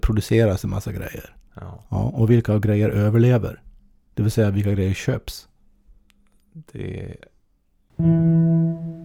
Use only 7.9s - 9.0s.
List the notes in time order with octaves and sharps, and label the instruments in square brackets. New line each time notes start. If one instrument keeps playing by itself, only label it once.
[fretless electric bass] E3